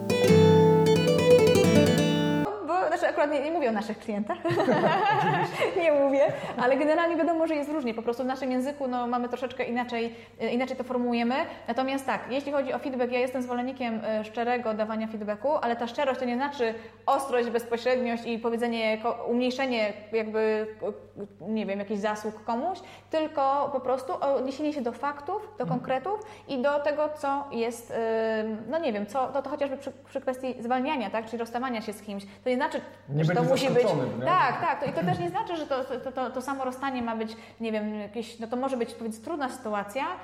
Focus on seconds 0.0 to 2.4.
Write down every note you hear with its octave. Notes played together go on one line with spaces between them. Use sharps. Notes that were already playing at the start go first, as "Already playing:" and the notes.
Already playing: A2 G3
B4
G4
G2 E3 B3 A4
A4
B4
D5
B4
B4
A4
B4
G4
G2 E3 A3 E4
D4
B3
D4